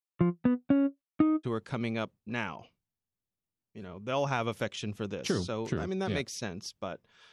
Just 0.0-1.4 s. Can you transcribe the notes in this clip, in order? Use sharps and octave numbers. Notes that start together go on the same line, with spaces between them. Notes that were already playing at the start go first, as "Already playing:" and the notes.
F3
B3
C#4
D#4